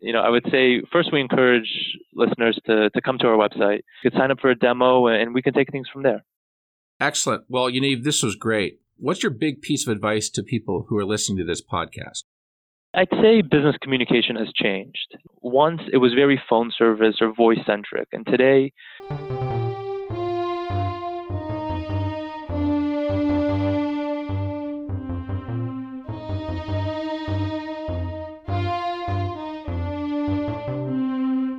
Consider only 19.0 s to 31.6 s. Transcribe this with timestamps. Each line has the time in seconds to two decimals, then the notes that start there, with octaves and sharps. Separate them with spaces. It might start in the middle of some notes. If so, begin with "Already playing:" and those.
Already playing: G4
19.10 D3
19.30 C3
19.41 C3
19.50 A#2
20.10 A2 F4
20.70 G2
21.30 G2 D#4
21.49 A2
21.70 F2
21.89 G2
22.49 F2 D4
23.09 G2
23.29 F2
23.49 G2
24.29 G2
24.89 G2 C4
25.09 F2
25.29 G2
25.48 A#2
26.09 A2 D#4
26.29 G2
26.48 F2
26.68 G2
27.28 G2
27.88 F2
28.48 G2 F4
29.07 G2 F4
29.37 D#4
29.68 F2 D4
30.28 G2
30.48 A2
30.68 C3
30.87 C4